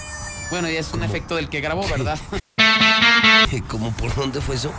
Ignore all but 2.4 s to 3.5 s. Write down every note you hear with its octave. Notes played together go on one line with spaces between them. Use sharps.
A3
A3
A#3
A3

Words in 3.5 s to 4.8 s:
¿Cómo por dónde fue eso?